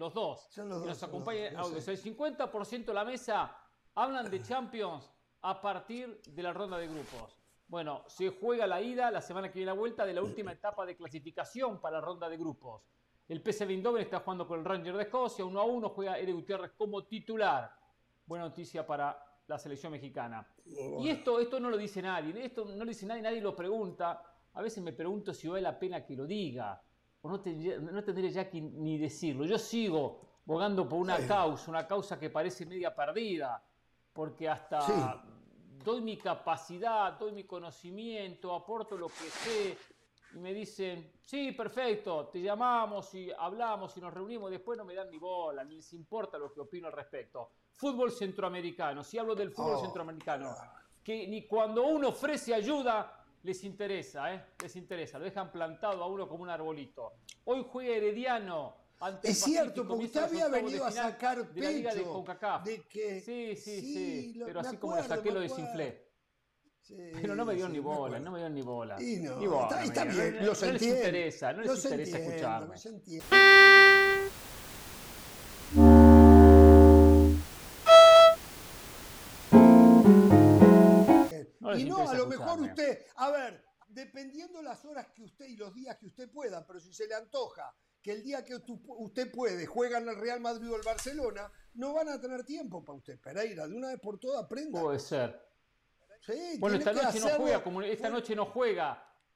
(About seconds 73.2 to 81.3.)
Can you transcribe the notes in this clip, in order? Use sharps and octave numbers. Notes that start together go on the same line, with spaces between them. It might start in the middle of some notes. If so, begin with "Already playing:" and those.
G4
D#2 D4
E5
F3 A#3 C4 E4 G#4 A4
G3 G#3 F#4
G#2 D3 D#4 F4
F#3 G#3 E4 C5 E5
C#4 D#4 E4 F#5